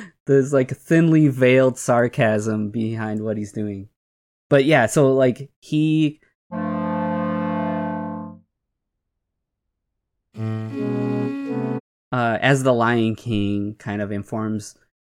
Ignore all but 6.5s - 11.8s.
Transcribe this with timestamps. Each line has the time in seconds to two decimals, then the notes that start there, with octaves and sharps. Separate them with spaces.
6.52 G2 F3 A3
10.37 A2
10.75 B2 G#3 C#4
11.48 C3 A3 B3